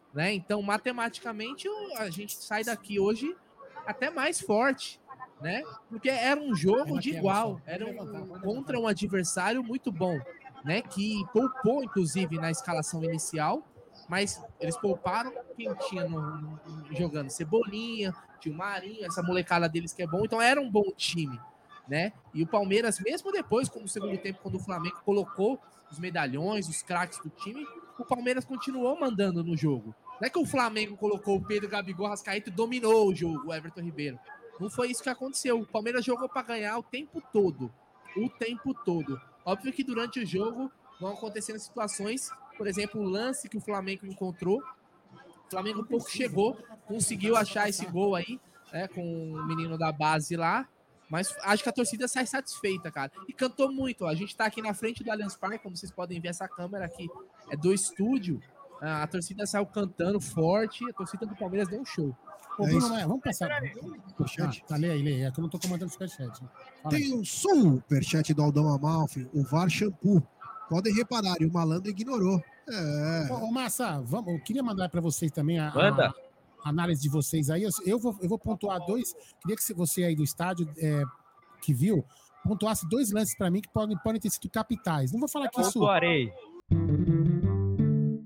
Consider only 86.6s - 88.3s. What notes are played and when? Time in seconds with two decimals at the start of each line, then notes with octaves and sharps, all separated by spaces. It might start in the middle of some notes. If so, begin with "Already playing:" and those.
86.71 G2 E3
86.89 D3
86.99 F3
87.07 D3 E3
87.26 F3
87.43 G2 G3
87.78 D3 A3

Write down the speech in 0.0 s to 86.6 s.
né? Então, matematicamente, a gente sai daqui hoje até mais forte, né? Porque era um jogo de igual, era um, contra um adversário muito bom, né? Que poupou, inclusive, na escalação inicial, mas eles pouparam quem tinha no- no- jogando Cebolinha, tinha o Marinho, essa molecada deles que é bom, então era um bom time, né? E o Palmeiras, mesmo depois, no segundo tempo, quando o Flamengo colocou os medalhões, os craques do time, o Palmeiras continuou mandando no jogo. Não é que o Flamengo colocou o Pedro Gabigol Rascaeta e dominou o jogo, o Everton Ribeiro. Não foi isso que aconteceu. O Palmeiras jogou para ganhar o tempo todo. O tempo todo. Óbvio que durante o jogo vão acontecendo situações, por exemplo, o lance que o Flamengo encontrou. O Flamengo pouco chegou, conseguiu achar esse gol aí, né, com o menino da base lá. Mas acho que a torcida sai satisfeita, cara. E cantou muito. Ó. A gente tá aqui na frente do Allianz Parque, como vocês podem ver, essa câmera aqui é do estúdio. Ah, A torcida saiu cantando forte. A torcida do Palmeiras deu um show. Ô, É Bruno, vamos passar. Ah, Superchat. tá, lê aí, lê aí. É que eu não tô comandando o superchat. Aí. Tem um superchat do Aldão Amalfi, o VAR Shampoo. Podem reparar, e o malandro ignorou. É. Ô, ô, Massa, vamos, eu queria mandar para vocês também a, Manda. a análise de vocês aí. Eu, eu vou, eu vou pontuar dois. Queria que se você aí do estádio é, que viu pontuasse dois lances para mim que podem, podem ter sido capitais. Não vou falar que isso Pontuarei.